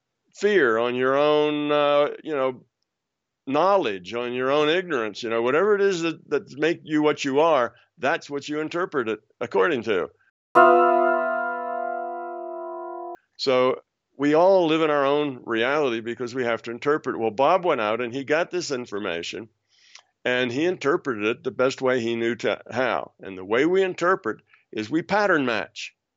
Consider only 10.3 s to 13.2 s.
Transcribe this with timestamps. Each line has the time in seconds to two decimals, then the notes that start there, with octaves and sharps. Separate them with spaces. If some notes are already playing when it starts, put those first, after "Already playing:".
10.55 B3 F4 E5 F5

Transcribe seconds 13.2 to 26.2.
So we all live in our own reality because we have to interpret. Well, Bob went out and he got this information and he interpreted it the best way he knew to, how. And the way we interpret is we pattern match.